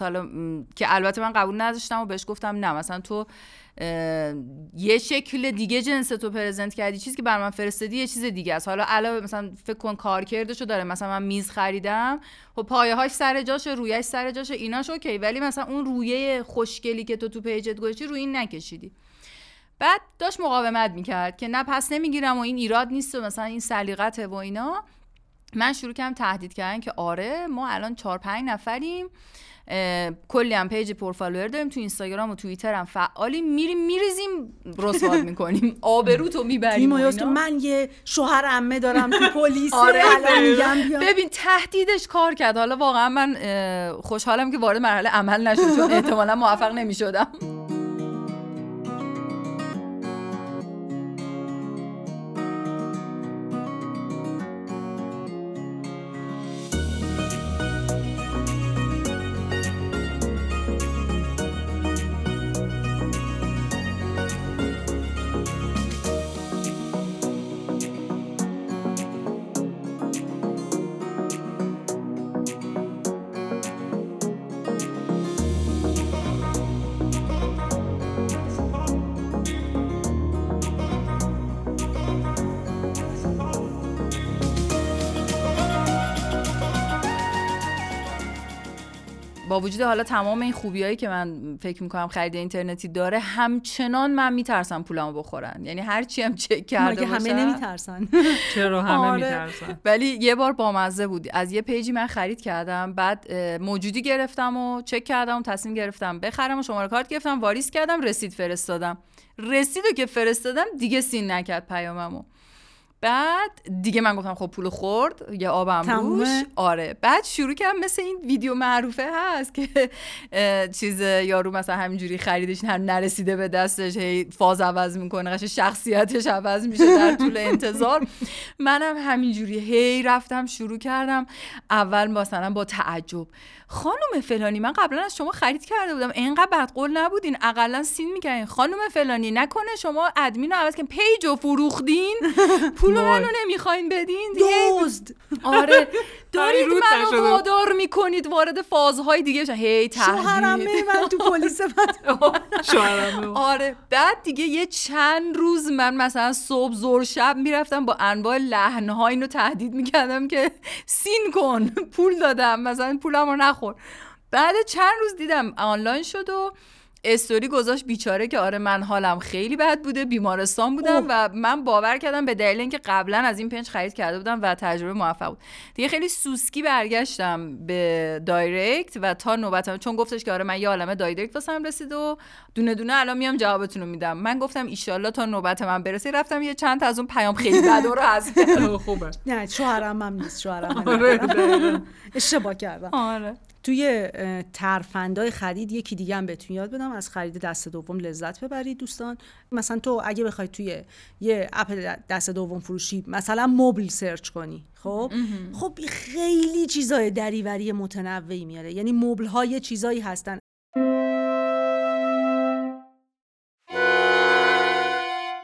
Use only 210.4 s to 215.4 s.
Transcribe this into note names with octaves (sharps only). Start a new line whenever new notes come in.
C4 E5
F#2 F4 B4 F#5